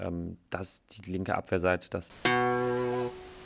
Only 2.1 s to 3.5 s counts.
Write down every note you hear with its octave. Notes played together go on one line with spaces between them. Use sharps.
B2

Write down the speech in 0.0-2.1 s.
Ähm, das die linke Abwehrseite, das